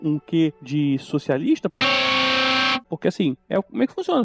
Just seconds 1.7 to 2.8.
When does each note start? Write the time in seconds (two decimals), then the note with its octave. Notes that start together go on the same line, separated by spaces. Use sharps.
1.82 C4 C#5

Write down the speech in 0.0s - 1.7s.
um quê de socialista?